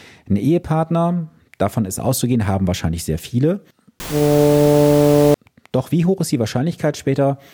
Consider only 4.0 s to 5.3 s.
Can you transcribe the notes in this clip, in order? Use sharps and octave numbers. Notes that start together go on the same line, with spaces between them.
D3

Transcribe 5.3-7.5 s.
Doch wie hoch ist die Wahrscheinlichkeit später,